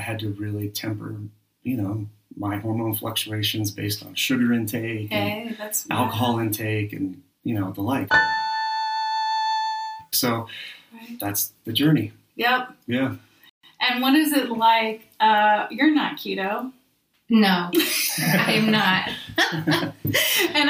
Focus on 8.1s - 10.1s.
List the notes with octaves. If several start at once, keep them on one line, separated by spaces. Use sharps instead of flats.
A5 F#6 A6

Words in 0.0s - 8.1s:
had to really temper, you know, my hormone fluctuations based on sugar intake Hey, that's alcohol intake and you know the like.